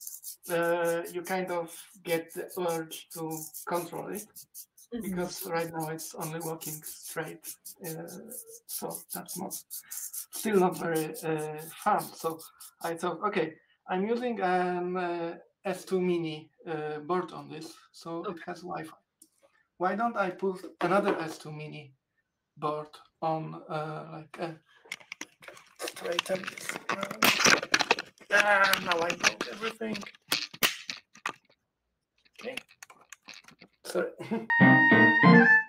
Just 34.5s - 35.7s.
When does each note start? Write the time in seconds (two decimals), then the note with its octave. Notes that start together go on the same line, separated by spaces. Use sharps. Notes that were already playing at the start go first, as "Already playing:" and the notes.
Already playing: A#5
34.61 C3 G3 C4 D#4
34.91 A#2 A3 D#4
35.19 A#5
35.23 D3 F3 A#3 C6
35.33 A5
35.39 G5
35.44 A5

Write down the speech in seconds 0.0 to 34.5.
uh, you kind of get the urge to control it because right now it's only walking straight. Uh, so that's not still not very uh, fun. So I thought, okay, I'm using an uh, S2 Mini uh, board on this, so it has Wi-Fi. Why don't I put another S2 Mini board on uh, like a straighten this around. Ah, now I broke everything. Okay. Sorry.